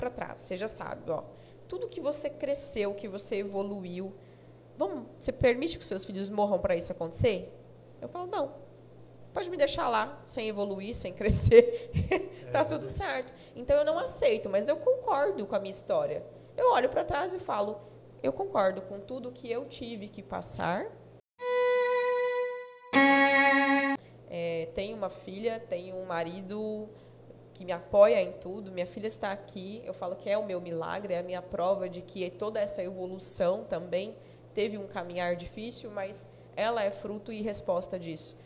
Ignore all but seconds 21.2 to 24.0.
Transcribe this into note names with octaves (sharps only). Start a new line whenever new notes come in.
B4
C#4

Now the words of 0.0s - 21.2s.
para trás. Você já sabe, ó. Tudo que você cresceu, que você evoluiu. Vamos, você permite que seus filhos morram para isso acontecer? Eu falo: Não. Pode me deixar lá, sem evoluir, sem crescer. tá é. tudo certo. Então eu não aceito, mas eu concordo com a minha história. Eu olho para trás e falo: eu concordo com tudo que eu tive que passar.